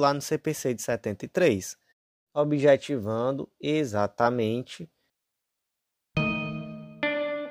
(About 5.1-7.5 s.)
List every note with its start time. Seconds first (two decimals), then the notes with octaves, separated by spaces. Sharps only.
6.17 D#3 A3 D#5
7.03 D4